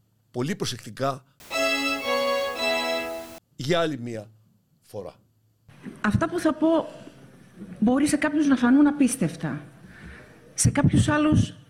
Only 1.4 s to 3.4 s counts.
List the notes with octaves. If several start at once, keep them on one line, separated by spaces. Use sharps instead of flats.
C#4 G#4 E5 E6
B3 G#4 C#5 C#6
B3 E4 G#4 E5 E6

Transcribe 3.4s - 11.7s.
για άλλη μία φορά. Αυτά που θα πω μπορεί σε κάποιους να φανούν απίστευτα. Σε κάποιους άλλους